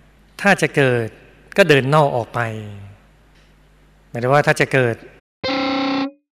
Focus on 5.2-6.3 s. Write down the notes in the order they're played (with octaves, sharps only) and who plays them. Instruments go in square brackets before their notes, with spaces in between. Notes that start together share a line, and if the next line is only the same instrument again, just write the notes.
[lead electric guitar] C#4 C5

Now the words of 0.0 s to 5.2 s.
ถ้าจะเกิดก็เดินนอกออกไปหมายถึงว่าถ้าจะเกิด